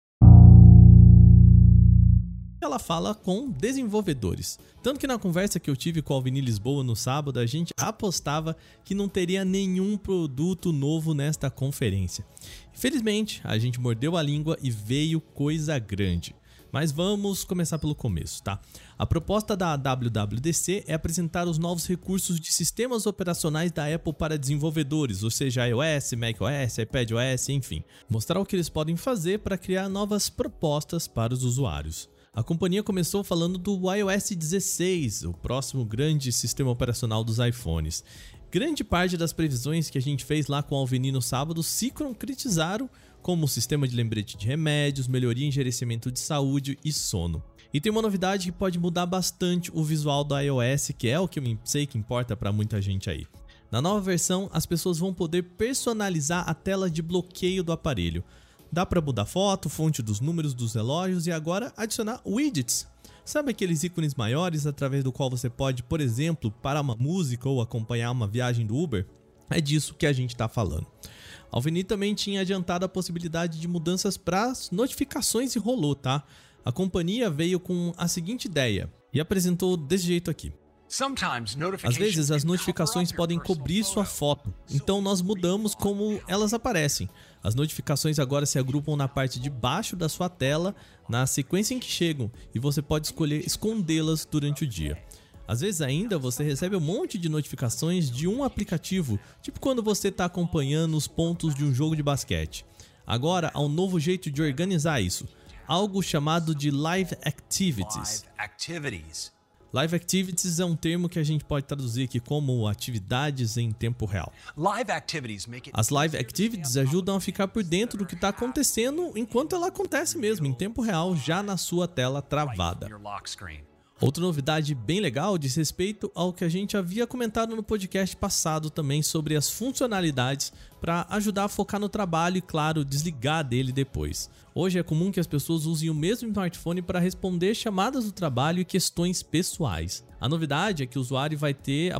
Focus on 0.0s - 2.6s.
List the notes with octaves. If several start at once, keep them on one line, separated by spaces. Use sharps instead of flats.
A#1 F2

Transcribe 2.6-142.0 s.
ela fala com desenvolvedores. Tanto que na conversa que eu tive com a Alvini Lisboa no sábado, a gente apostava que não teria nenhum produto novo nesta conferência. Infelizmente, a gente mordeu a língua e veio coisa grande. Mas vamos começar pelo começo, tá? A proposta da WWDC é apresentar os novos recursos de sistemas operacionais da Apple para desenvolvedores, ou seja, iOS, macOS, iPadOS, enfim. Mostrar o que eles podem fazer para criar novas propostas para os usuários. A companhia começou falando do iOS 16, o próximo grande sistema operacional dos iPhones. Grande parte das previsões que a gente fez lá com o Alveni no sábado se concretizaram, como o sistema de lembrete de remédios, melhoria em gerenciamento de saúde e sono. E tem uma novidade que pode mudar bastante o visual do iOS, que é o que eu sei que importa para muita gente aí. Na nova versão, as pessoas vão poder personalizar a tela de bloqueio do aparelho. Dá para mudar foto, fonte dos números dos relógios e agora adicionar widgets Sabe aqueles ícones maiores através do qual você pode, por exemplo, parar uma música ou acompanhar uma viagem do Uber? É disso que a gente está falando. Alveni também tinha adiantado a possibilidade de mudanças para as notificações e rolou, tá? A companhia veio com a seguinte ideia e apresentou desse jeito aqui. Às vezes as notificações podem cobrir sua foto, então nós mudamos como elas aparecem. As notificações agora se agrupam na parte de baixo da sua tela, na sequência em que chegam, e você pode escolher escondê-las durante o dia. Às vezes ainda você recebe um monte de notificações de um aplicativo, tipo quando você está acompanhando os pontos de um jogo de basquete. Agora há um novo jeito de organizar isso, algo chamado de Live Activities. Live Activities é um termo que a gente pode traduzir aqui como atividades em tempo real. As Live Activities ajudam a ficar por dentro do que está acontecendo enquanto ela acontece mesmo, em tempo real, já na sua tela travada. Outra novidade bem legal diz respeito ao que a gente havia comentado no podcast passado também sobre as funcionalidades para ajudar a focar no trabalho e, claro, desligar dele depois. Hoje é comum que as pessoas usem o mesmo smartphone para responder chamadas do trabalho e questões pessoais. A novidade é que o usuário vai ter a